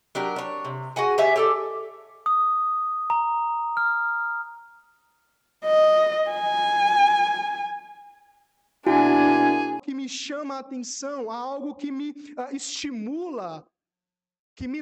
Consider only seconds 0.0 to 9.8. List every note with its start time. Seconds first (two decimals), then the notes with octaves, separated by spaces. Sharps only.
0.15 F#3 D4 G4 A#4
0.36 D4 C#5
0.65 C3
0.96 F#4 G#4 F#5 G#5
1.18 G4 C#5 E5 G#5
1.36 G4 A4 D5
2.26 D#6
3.10 A#5
3.77 F6
5.65 D#5
6.30 G#5
8.87 B2 A#3 D4 E4 F#4 G#4 G#5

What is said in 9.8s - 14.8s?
que me chama a atenção, há algo que me uh, estimula que me